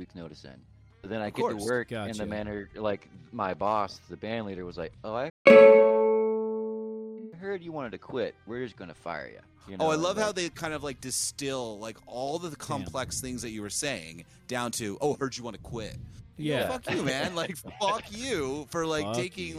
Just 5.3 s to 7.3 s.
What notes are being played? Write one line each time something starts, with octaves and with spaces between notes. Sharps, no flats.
A3 C#5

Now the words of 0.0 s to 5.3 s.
weeks notice in but then I Of get course. to work and the manager like my boss the band leader was like oh I